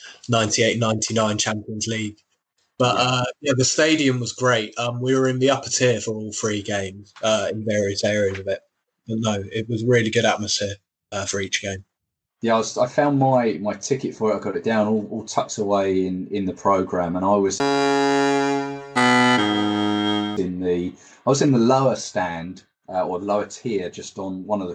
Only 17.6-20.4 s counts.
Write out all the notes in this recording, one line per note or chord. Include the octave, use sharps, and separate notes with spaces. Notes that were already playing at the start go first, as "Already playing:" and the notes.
Already playing: C#3
B2
G#2